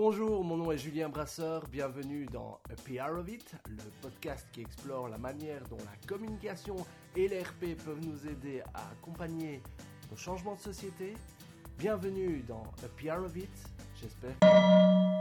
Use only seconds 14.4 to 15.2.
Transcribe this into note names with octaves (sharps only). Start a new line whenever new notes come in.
F#3 D#5